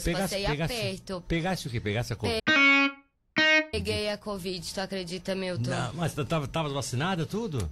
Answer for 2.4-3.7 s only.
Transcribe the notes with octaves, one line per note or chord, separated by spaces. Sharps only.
D#4
C#4
D#4